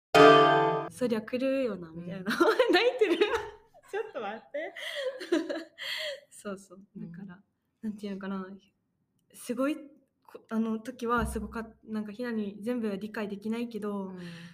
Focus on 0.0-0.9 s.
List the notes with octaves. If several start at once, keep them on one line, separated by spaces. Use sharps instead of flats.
D3 E3 G4 A4 D#5 F5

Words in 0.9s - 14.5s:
そりゃ来るよなみたいな、うん。泣いてるちょっと待って。そうそう。だから、なんていうのかな。すごいこあの時はすごかっなんかひなに全部は理解できないけど、うん。